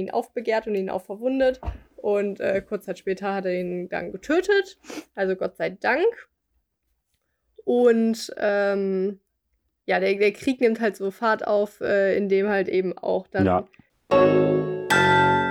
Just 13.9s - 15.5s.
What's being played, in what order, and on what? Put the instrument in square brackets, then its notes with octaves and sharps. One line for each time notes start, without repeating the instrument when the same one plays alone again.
[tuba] G#1 [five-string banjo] F#4 A4 C#5
[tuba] F#1 [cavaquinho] A5 [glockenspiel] F6 G6 B6